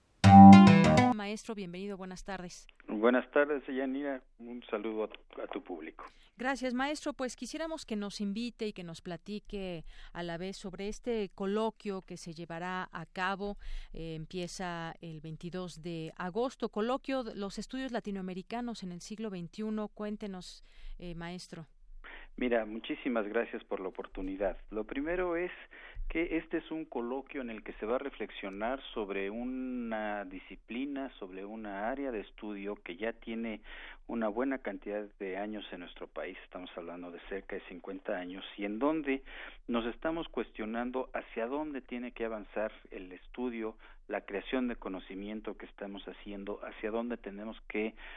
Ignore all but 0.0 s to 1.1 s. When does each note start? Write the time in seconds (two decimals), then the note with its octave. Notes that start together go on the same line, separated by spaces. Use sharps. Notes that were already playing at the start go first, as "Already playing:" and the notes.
0.24 G2
0.53 F4
0.67 E3
0.84 D#2
0.97 B3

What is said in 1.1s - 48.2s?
Maestro, bienvenido, buenas tardes. Buenas tardes, Yanira. Un saludo a tu, público. Gracias, maestro. Pues quisiéramos que nos invite y que nos platique a la vez sobre este coloquio que se llevará a cabo. Eh, empieza el 22 de agosto. Coloquio Los estudios latinoamericanos en el siglo XXI. Cuéntenos, eh, maestro. Mira, muchísimas gracias por la oportunidad. Lo primero es que este es un coloquio en el que se va a reflexionar sobre una disciplina, sobre una área de estudio que ya tiene una buena cantidad de años en nuestro país, estamos hablando de cerca de 50 años, y en donde nos estamos cuestionando hacia dónde tiene que avanzar el estudio, la creación de conocimiento que estamos haciendo, hacia dónde tenemos que